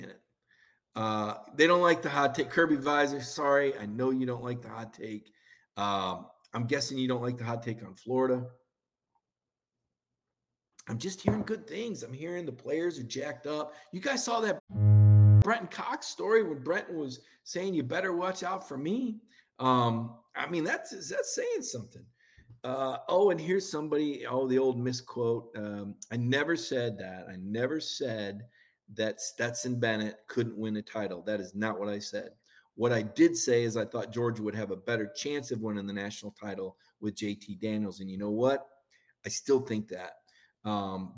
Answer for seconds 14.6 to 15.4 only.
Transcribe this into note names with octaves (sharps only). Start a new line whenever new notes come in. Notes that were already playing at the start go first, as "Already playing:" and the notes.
G#2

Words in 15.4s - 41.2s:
Brenton Cox story when Brenton was saying, "You better watch out for me." Um, I mean, that's that's saying something. Uh, oh, and here's somebody. Oh, the old misquote. Um, I never said that. I never said that Stetson Bennett couldn't win a title. That is not what I said. What I did say is I thought Georgia would have a better chance of winning the national title with JT Daniels. And you know what? I still think that. Um,